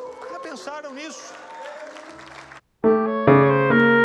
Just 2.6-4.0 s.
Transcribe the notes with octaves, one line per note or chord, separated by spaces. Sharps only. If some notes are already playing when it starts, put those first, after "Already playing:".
A3 G4
C#5
C#3 D5
C#5
C5
A#3 A#4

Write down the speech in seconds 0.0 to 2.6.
Já pensaram nisso?